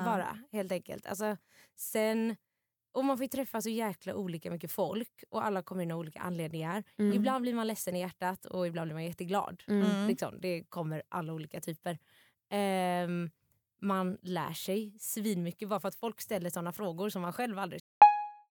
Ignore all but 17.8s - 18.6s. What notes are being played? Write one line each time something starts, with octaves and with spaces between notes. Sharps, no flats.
G#5